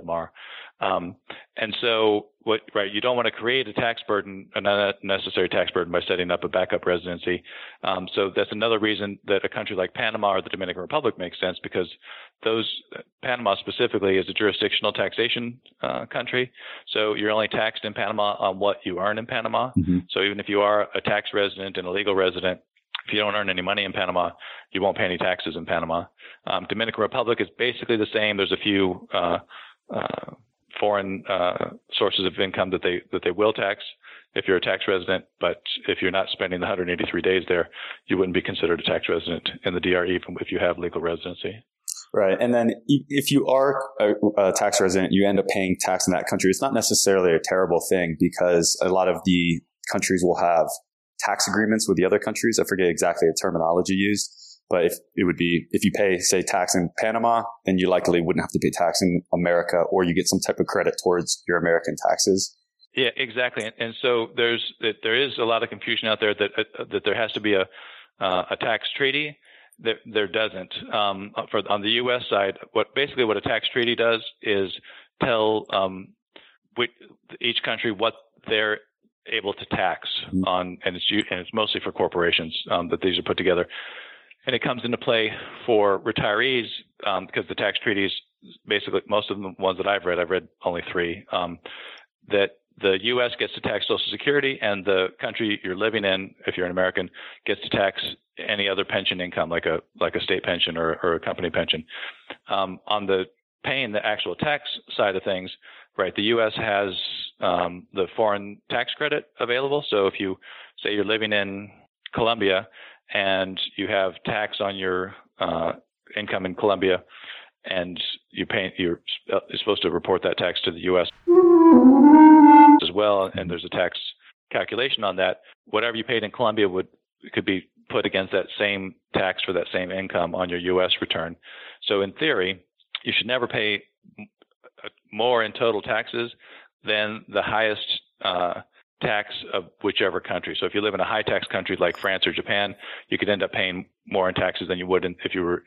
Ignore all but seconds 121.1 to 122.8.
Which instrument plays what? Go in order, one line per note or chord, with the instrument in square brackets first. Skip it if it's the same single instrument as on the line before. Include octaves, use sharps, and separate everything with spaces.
[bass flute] F4
F#4
F4
E4
B3
C4
C#4
D4
D#4
D4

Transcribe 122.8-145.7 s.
as well, and there's a tax calculation on that. Whatever you paid in Colombia would could be put against that same tax for that same income on your U.S. return. So in theory, you should never pay more in total taxes than the highest uh, tax of whichever country. So if you live in a high tax country like France or Japan, you could end up paying more in taxes than you would in, if you were